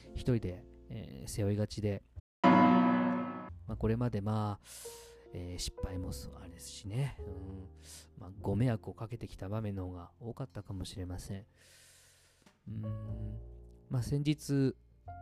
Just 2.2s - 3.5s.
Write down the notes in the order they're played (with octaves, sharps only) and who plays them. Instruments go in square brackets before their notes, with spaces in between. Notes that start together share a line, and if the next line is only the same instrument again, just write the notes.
[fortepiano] G#1 B2 F#3 F4 B5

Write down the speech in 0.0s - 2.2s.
一人で、えー、背負いがちで、